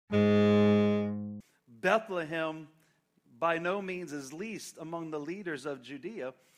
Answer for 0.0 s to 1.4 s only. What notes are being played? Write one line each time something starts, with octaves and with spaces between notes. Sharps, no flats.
G#2 G#3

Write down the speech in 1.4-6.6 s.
Bethlehem by no means is least among the leaders of Judea.